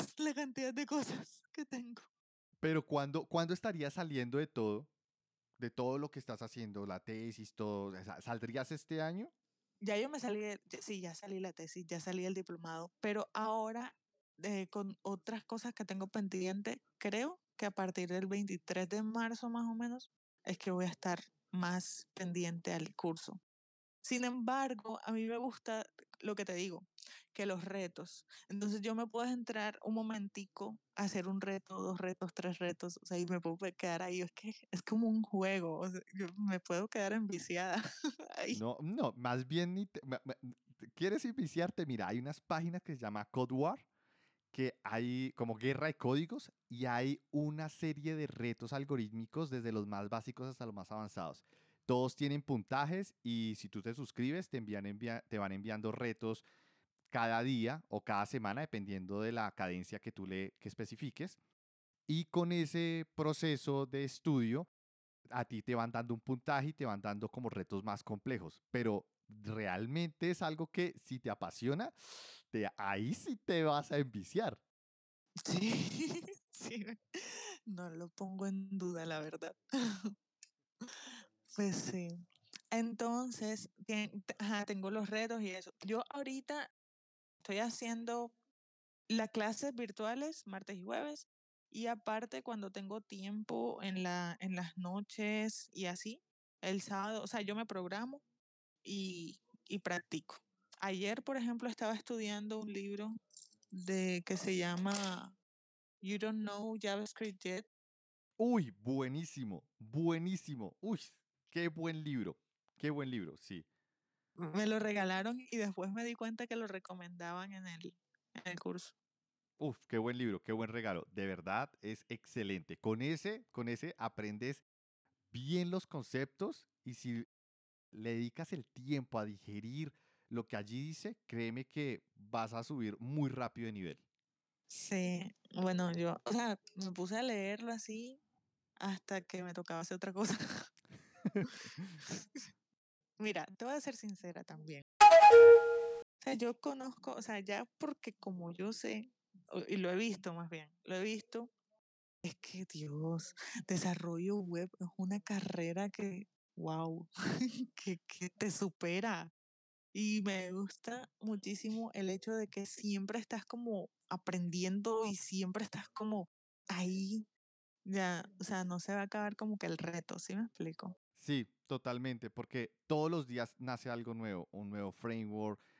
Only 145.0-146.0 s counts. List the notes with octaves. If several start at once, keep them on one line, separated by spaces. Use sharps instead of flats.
G#5
E5
G#5
A#4